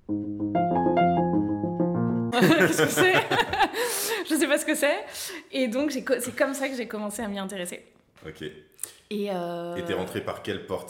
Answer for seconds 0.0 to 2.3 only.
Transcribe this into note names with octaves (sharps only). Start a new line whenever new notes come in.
G#2
G#2
G#2
F3 F5
F2 G#5
F3
F2 F5
F3 G#5
G#2
G#2
F3
F3
A#2
A#2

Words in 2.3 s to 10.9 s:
qu'est-ce que c'est? Je sais pas ce que c'est. Et donc c'est comme ça que j'ai commencé à m'y intéresser. Ok. Et t'es rentré par quelle porte?